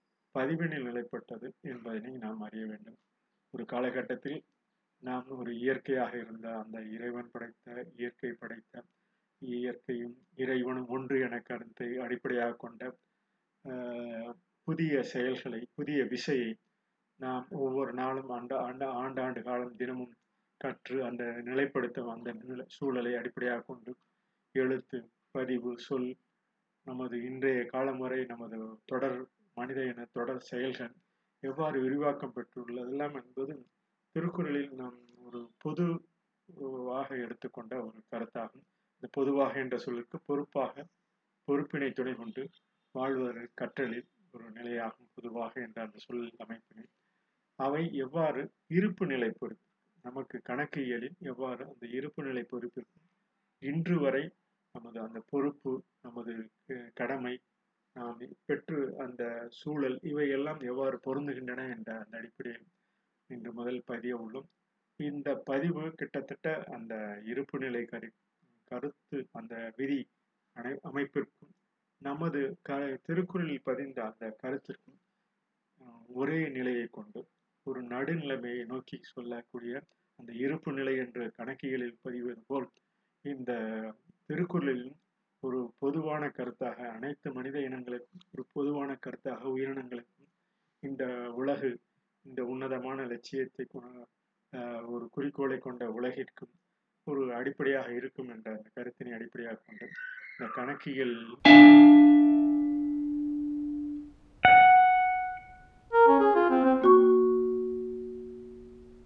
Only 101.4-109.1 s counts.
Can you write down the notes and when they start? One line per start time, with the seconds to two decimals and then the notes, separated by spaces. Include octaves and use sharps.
101.45 D4 E5 F5 G#5
104.45 F#5
105.93 A#4
106.08 C#4
106.20 G#4
106.35 F4
106.50 C4
106.65 C4
106.82 A#3 F#4 C#6